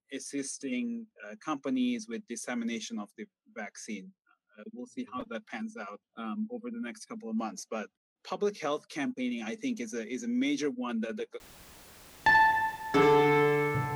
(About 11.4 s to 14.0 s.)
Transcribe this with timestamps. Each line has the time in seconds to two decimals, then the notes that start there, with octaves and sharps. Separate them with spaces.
12.26 A5
12.94 D3 A4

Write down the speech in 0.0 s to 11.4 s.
assisting uh, companies with dissemination of the vaccine. Uh, we'll see how that pans out um, over the next couple of months. But public health campaigning, I think, is a is a major one that the